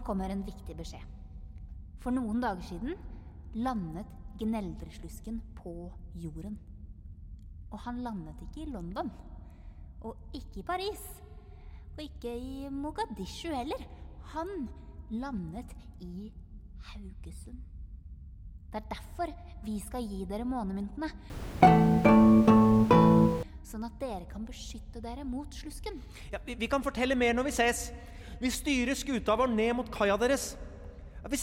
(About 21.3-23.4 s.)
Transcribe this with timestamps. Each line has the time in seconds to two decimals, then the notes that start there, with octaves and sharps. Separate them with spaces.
21.62 E2 E3 A3 F#5
22.05 A2 A3 D5
22.48 A2 A3
22.91 A2 E3 A3 B4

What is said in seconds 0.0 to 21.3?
kommer en viktig beskjed. For noen dager siden landet gneldreslusken på jorden. Og han landet ikke i London. Og ikke i Paris. Og ikke i Mogadishu heller. Han landet i Haugesund. Det er derfor vi skal gi dere månemyntene,